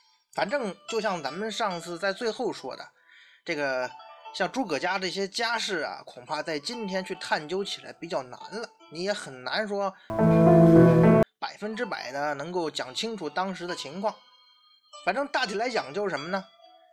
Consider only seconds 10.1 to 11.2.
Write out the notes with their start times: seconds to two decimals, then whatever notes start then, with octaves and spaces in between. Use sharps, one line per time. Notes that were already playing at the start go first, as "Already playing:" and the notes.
Already playing: A2
10.19 E3 A3
10.46 F4
10.76 B2
11.03 A3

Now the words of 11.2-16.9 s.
百分之百的能够讲清楚当时的情况。反正大体来讲就是什么呢？